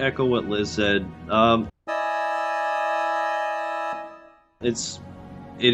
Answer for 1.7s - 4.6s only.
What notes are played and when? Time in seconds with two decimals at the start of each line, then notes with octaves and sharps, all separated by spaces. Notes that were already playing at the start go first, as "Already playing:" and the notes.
1.88 E4 D5 D#5 G#5 D#6 E6